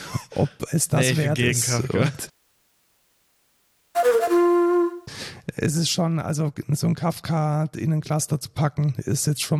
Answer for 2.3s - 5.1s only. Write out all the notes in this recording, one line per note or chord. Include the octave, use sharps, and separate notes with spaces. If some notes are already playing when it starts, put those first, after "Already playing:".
F5
B4
A#4
F5
F4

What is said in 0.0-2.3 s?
ob es das nee, wert ist.